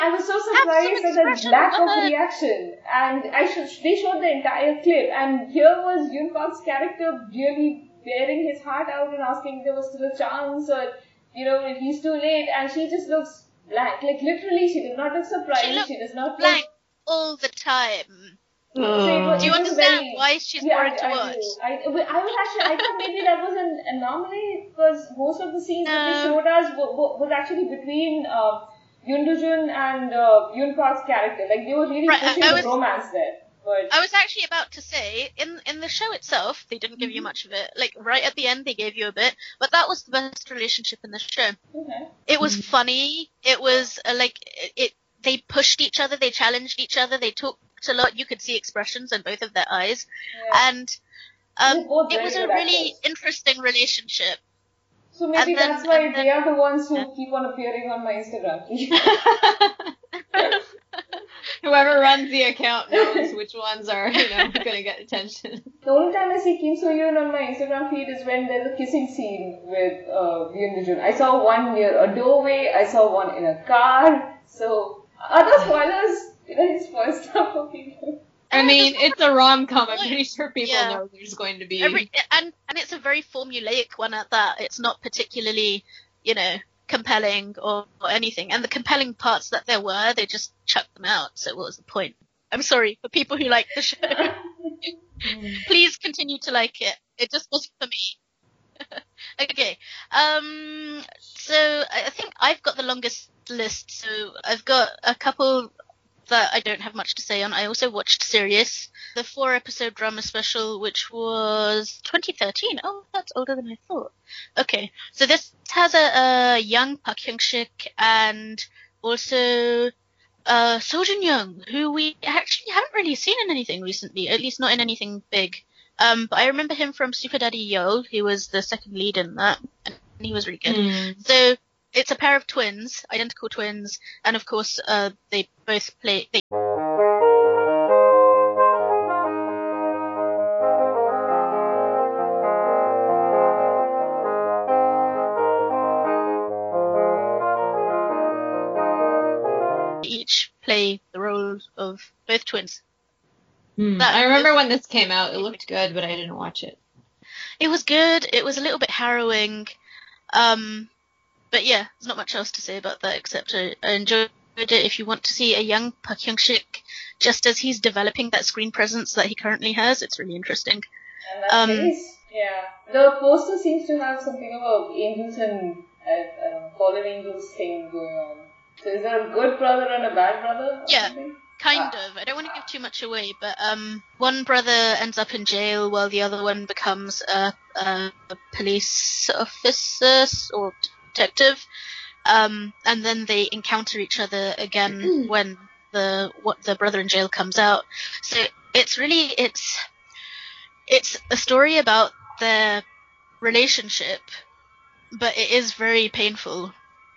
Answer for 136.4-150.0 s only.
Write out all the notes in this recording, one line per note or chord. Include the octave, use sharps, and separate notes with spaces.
G#2
D#3
G#3
G#2 A#4
G#2
A#4
D#3
G#3 C5
G#2
G#2
G#3 C5
A#4
G#2
G#4
G#2
F4
G#3 D#4
G#3
G#2
G#2
G#3
G#3
G#2 C4
C4
G#2
A#3
G#3
C4
F3 C4
G#3
A#2
A#2
F3
G#3
A#2 C4
A#2
F3
G#3
A#2
A#2
D#3
G#3
G#2
G#2 C4
D#3
G#3
G#2 A#4
G#2
C4
D#3
G#3 D#4
G#2
G#2
F3
G#3
A#2
A#2 F4
A#4
F3
G#4
G#3 F4
A#2 D#4
A#2
F3
G#3 D#4
A#2
A#2
C3 G#4
F4
D#3
F4